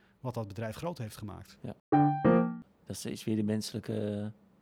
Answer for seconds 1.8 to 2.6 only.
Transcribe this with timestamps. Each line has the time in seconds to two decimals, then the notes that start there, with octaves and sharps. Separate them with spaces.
1.92 D3 G5
2.24 F3 A#3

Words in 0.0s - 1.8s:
wat dat bedrijf groot heeft gemaakt.